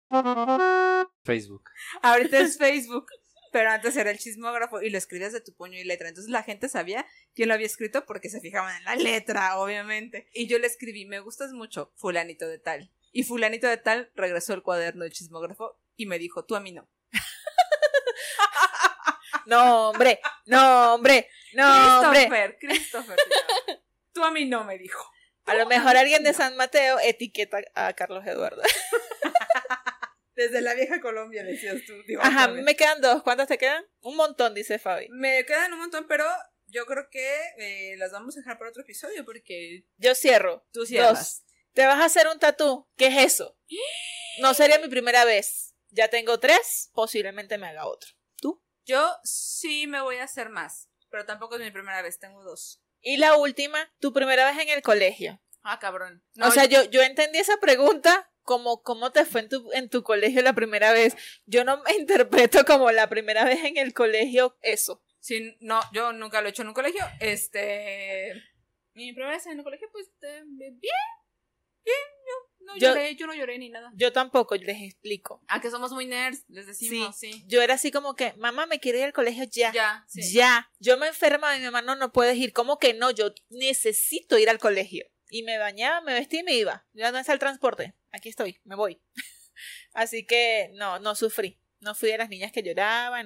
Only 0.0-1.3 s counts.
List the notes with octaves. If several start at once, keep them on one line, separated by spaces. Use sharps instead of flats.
C4
B3
A#3
C4
F#4